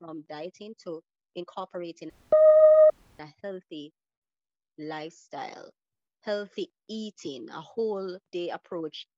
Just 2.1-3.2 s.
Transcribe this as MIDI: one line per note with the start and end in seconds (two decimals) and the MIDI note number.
2.32 2.89 75